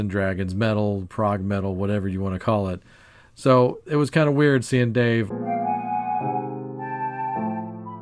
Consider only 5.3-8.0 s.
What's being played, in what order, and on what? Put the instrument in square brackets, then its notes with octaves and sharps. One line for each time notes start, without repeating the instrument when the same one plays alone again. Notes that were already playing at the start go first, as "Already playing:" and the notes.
Already playing: [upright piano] A#2 F3 G#3 B3
[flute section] F5 G5
G5
F#5 G#5
[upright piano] C3 D#3 G#3
[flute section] G5 A5
[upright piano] A2 F3 A3
[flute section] B5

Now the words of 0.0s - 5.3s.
and Dragons metal, prog metal, whatever you want to call it. So it was kind of weird seeing Dave